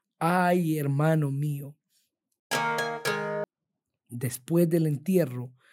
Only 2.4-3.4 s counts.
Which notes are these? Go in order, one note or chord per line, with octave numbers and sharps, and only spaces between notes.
D#3 G3 A#3 G#5
G#5
D#3 G#3 G#5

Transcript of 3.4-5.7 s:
Después del entierro,